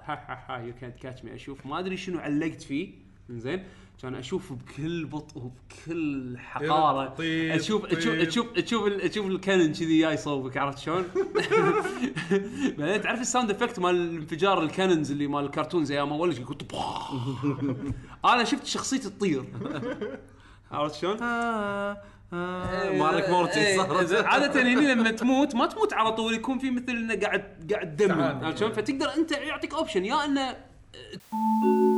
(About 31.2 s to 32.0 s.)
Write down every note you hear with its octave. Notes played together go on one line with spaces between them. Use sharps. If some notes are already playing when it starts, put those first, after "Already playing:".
A3 A5
C#4 F#4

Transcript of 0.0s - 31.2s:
ها ها ها يو كانت كاتش مي أشوف. ما أدري شنو علقت فيه. زين كان أشوف بكل بطء وبكل حقارة طيب، أشوف تشوف طيب. تشوف تشوف ال- تشوف ال cannon كذي جاي يصوبك عرفت شلون؟ بعدين تعرف ال sound effect مال انفجار ال cannons اللي مال الكرتون زي ما ولج يقول. أنا شفت شخصيتي تطير عرفت شلون؟ مارك مورتي إيه، صارت. زين، عادة هني لما تموت ما تموت على طول يكون في مثل إنه قاعد قاعد دم. عرفت شلون؟ فتقدر أنت يعطيك option يا إنه